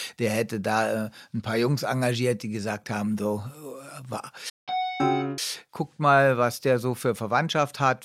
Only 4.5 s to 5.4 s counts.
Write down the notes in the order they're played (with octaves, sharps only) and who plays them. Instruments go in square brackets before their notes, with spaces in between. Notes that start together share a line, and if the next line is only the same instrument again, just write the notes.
[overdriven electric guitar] F#5
[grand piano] C#3 [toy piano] D4 F4 F#4 [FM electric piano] G5 E6